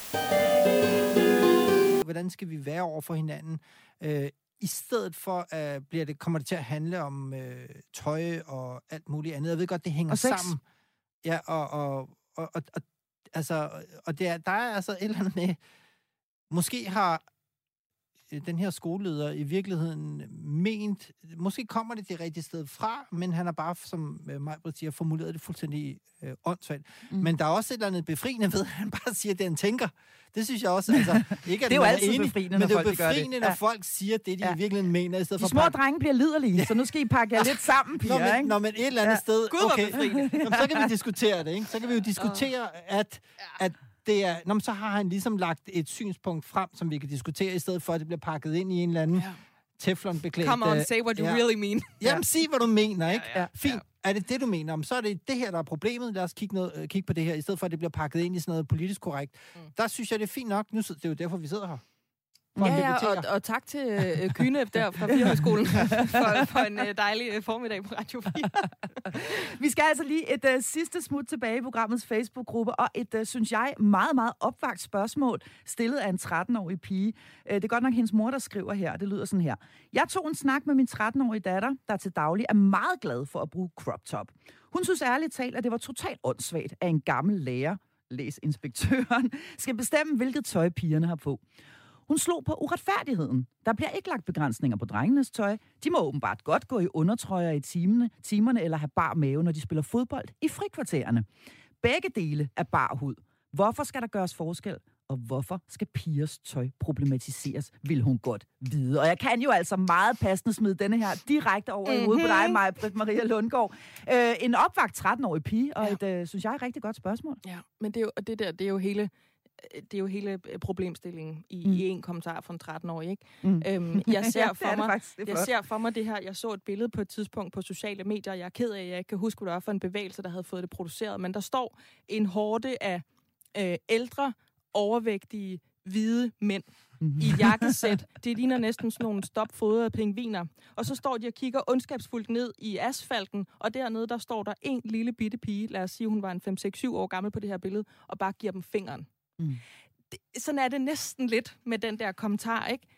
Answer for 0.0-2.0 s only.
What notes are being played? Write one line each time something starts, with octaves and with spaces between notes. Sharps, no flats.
B3 D#5 G5
D5 F5
B3
B3 G#4 C5
G#4 C5
G3
B3 F4 G#4
D#3 F4 G#4
B3 G4